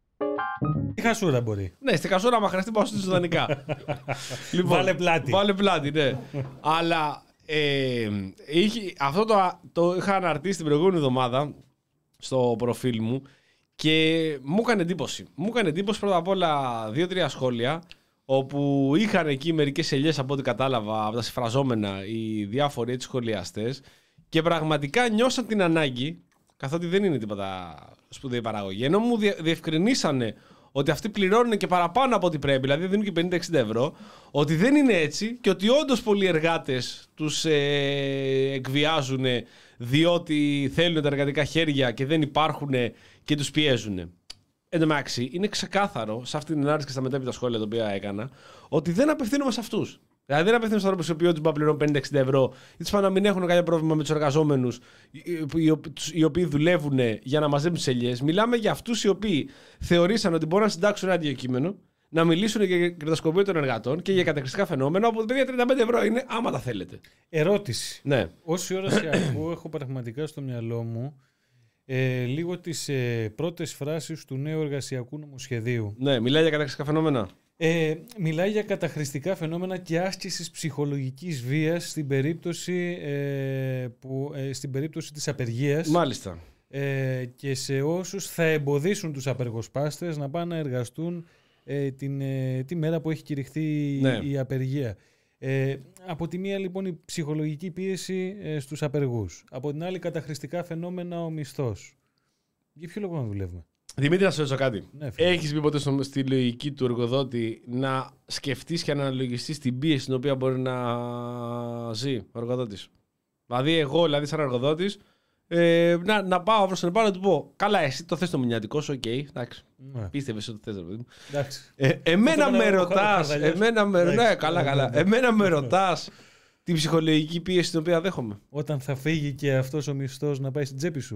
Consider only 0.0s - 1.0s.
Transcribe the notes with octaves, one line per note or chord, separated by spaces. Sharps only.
D4 G#4 C#5 D5
G5 G#5 C6 D6 F6 G6
C2 D3 D#3 D#6
D2 G#2 C#4